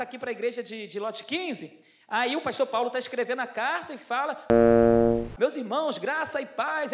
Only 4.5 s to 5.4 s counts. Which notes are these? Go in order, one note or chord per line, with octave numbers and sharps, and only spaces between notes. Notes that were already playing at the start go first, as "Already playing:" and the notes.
Already playing: A#2